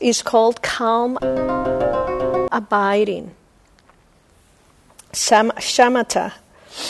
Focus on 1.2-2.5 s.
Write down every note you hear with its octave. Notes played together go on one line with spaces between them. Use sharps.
C3
D#4
F4
C3
A#2
C4
F#4
C3
F#4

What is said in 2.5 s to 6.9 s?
abiding. Shamatha,